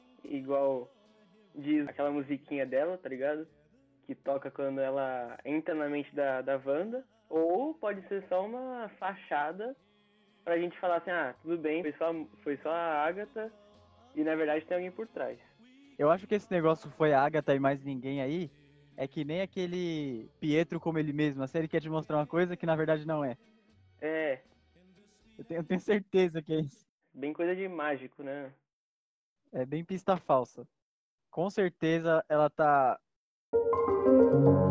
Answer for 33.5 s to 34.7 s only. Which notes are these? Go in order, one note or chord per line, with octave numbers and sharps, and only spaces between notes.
A#4
C6
G4
C4
A#4
C#3
F#2